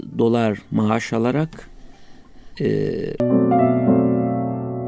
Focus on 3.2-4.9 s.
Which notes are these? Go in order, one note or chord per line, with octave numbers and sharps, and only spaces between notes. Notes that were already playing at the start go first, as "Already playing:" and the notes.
Already playing: B2 D5
F#3 A3 C4
F5
B2 E5
F#3 A3 C4